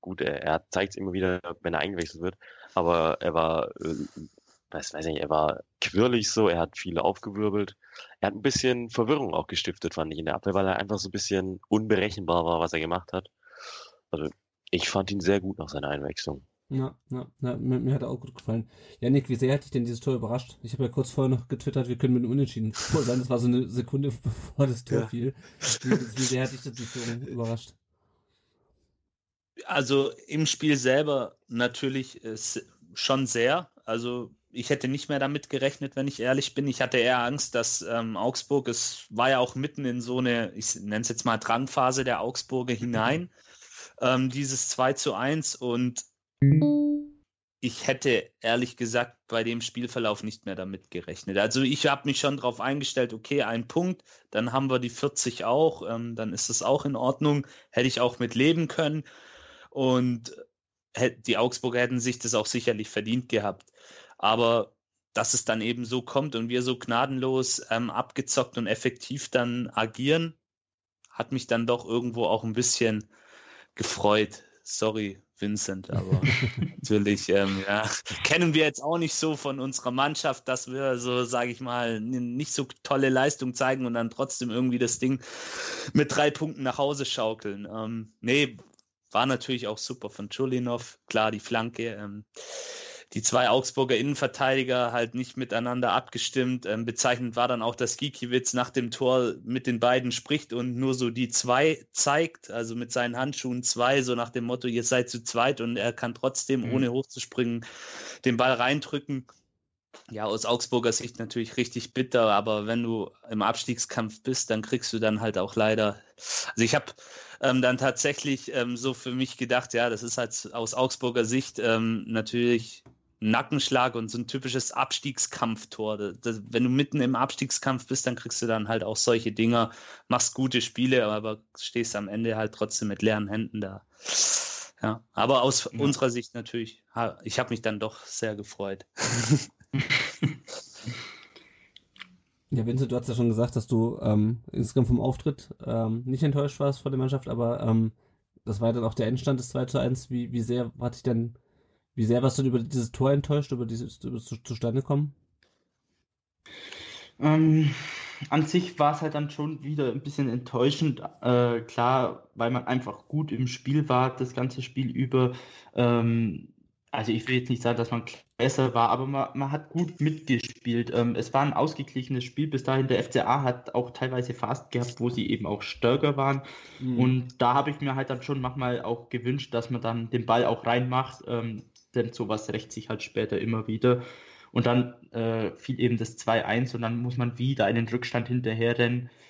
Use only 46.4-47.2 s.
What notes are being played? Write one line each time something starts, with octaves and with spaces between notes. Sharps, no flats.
C#3
D#3
D4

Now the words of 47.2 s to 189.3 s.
ich hätte ehrlich gesagt bei dem Spielverlauf nicht mehr damit gerechnet. Also ich habe mich schon darauf eingestellt, okay, ein Punkt, dann haben wir die 40 auch, ähm, dann ist das auch in Ordnung, hätte ich auch mit leben können. Und hätt- die Augsburger hätten sich das auch sicherlich verdient gehabt. Aber dass es dann eben so kommt und wir so gnadenlos ähm, abgezockt und effektiv dann agieren, hat mich dann doch irgendwo auch ein bisschen gefreut. Sorry, Vincent, aber natürlich, ähm, ja, kennen wir jetzt auch nicht so von unserer Mannschaft, dass wir so, sage ich mal, nicht so tolle Leistung zeigen und dann trotzdem irgendwie das Ding mit drei Punkten nach Hause schaukeln. Ähm, nee, war natürlich auch super von Chulinov, klar die Flanke. Ähm, die zwei Augsburger Innenverteidiger halt nicht miteinander abgestimmt. Ähm, bezeichnend war dann auch, dass Gikiewicz nach dem Tor mit den beiden spricht und nur so die zwei zeigt, also mit seinen Handschuhen zwei, so nach dem Motto, ihr seid zu zweit und er kann trotzdem, Mhm. ohne hochzuspringen, den Ball reindrücken. Ja, aus Augsburger Sicht natürlich richtig bitter, aber wenn du im Abstiegskampf bist, dann kriegst du dann halt auch leider. Also ich habe ähm, dann tatsächlich ähm, so für mich gedacht, ja, das ist halt aus Augsburger Sicht ähm, natürlich Nackenschlag und so ein typisches Abstiegskampftor. Das, das, wenn du mitten im Abstiegskampf bist, dann kriegst du dann halt auch solche Dinger, machst gute Spiele, aber stehst am Ende halt trotzdem mit leeren Händen da. Ja, aber aus Ja. unserer Sicht natürlich, ich habe mich dann doch sehr gefreut. Ja, Vincent, du hast ja schon gesagt, dass du ähm, insgesamt vom Auftritt ähm, nicht enttäuscht warst vor der Mannschaft, aber ähm, das war dann auch der Endstand des 2 zu 1. Wie, wie sehr hat dich denn, wie sehr warst du über dieses Tor enttäuscht, über dieses über zu, zustande kommen? Ähm, an sich war es halt dann schon wieder ein bisschen enttäuschend, äh, klar, weil man einfach gut im Spiel war, das ganze Spiel über. Ähm, also ich will jetzt nicht sagen, dass man besser war, aber man, man hat gut mitgespielt. Ähm, es war ein ausgeglichenes Spiel bis dahin. Der FCA hat auch teilweise Fast gehabt, wo sie eben auch stärker waren. Mhm. Und da habe ich mir halt dann schon manchmal auch gewünscht, dass man dann den Ball auch reinmacht, ähm, denn sowas rächt sich halt später immer wieder. Und dann äh, fiel eben das 2-1 und dann muss man wieder einen Rückstand hinterherrennen.